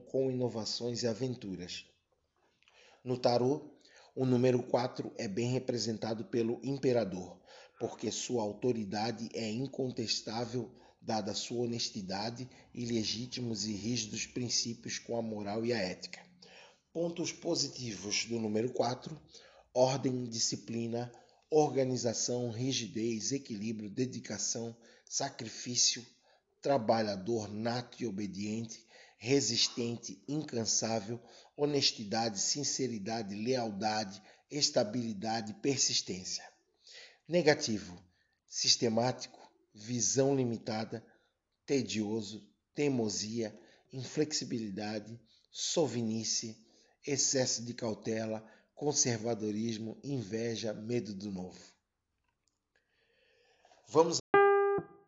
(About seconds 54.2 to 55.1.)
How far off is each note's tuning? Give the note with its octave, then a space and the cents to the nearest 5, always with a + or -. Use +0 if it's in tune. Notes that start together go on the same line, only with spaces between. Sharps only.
G4 +35